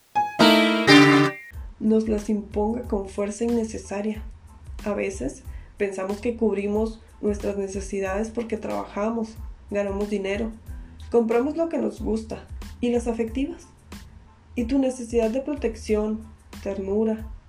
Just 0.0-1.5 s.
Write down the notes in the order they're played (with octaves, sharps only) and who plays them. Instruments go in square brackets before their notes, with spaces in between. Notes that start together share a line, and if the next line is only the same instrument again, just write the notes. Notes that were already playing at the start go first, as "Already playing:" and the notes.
[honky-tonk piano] G#5
[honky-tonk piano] A3 D#4 [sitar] A#3 E4 A#4
[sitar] C#3 G4 [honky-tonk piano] A#6 C7 D7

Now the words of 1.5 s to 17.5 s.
nos las imponga con fuerza innecesaria. A veces pensamos que cubrimos nuestras necesidades porque trabajamos, ganamos dinero, compramos lo que nos gusta y las afectivas. Y tu necesidad de protección, ternura,